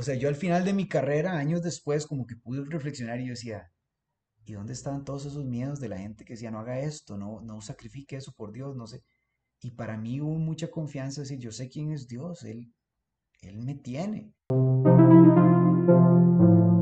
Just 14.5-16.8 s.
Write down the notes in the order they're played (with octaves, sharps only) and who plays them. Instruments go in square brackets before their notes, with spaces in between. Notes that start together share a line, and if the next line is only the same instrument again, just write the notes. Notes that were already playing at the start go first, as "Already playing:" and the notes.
Already playing: [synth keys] C3
C3 F3 D#4
E4
E4
D#4
C3 F3 F4
C3 F3
A2 F3